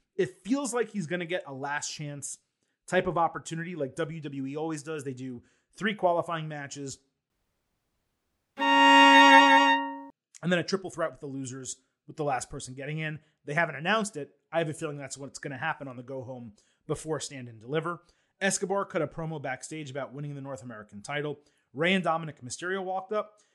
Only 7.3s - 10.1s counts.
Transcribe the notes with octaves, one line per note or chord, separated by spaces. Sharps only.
C#4 A#5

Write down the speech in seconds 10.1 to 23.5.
and then a triple threat with the losers, with the last person getting in. They haven't announced it. I have a feeling that's what's going to happen on the go home before Stand and Deliver. Escobar cut a promo backstage about winning the North American title. Rey and Dominic Mysterio walked up.